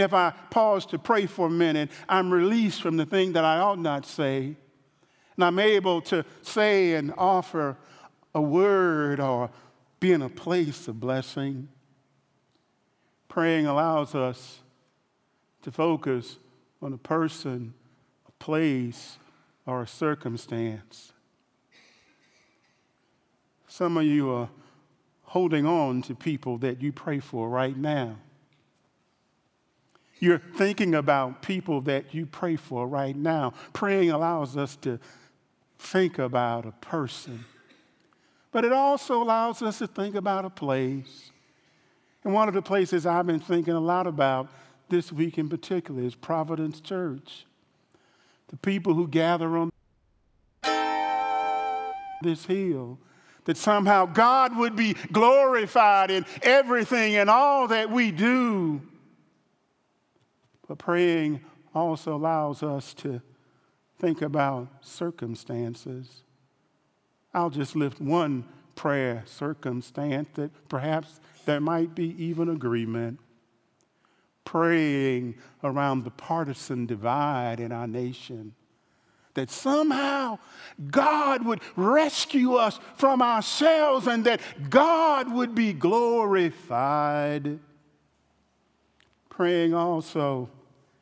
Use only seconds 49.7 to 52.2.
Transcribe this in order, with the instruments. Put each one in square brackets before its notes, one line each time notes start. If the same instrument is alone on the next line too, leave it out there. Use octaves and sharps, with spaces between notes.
[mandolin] C4 D#4 A4 [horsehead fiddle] G5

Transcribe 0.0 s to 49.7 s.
if I pause to pray for a minute, I'm released from the thing that I ought not say. And I'm able to say and offer a word or be in a place of blessing. Praying allows us to focus on a person, place, or circumstance. Some of you are holding on to people that you pray for right now. You're thinking about people that you pray for right now. Praying allows us to think about a person, but it also allows us to think about a place. And one of the places I've been thinking a lot about this week in particular is Providence Church. The people who gather on